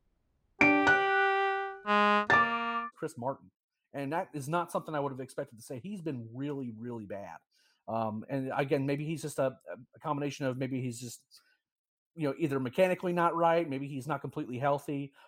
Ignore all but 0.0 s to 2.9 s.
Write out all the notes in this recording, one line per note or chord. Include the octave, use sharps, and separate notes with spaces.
D4 G4 D7
F#6
G#3
A#3 D6 A6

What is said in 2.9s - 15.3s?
Chris Martin, and that is not something I would have expected to say. He's been really, really bad. Um, and again, maybe he's just a, a combination of maybe he's just you know either mechanically not right, maybe he's not completely healthy,